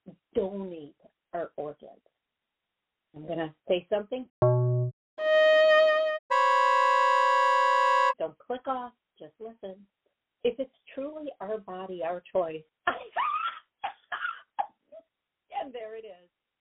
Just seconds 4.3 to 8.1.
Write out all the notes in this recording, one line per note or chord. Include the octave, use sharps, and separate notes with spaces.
B2
D#5
C5 C#5 B5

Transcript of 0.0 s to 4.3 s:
donate our organs? I'm going to say something.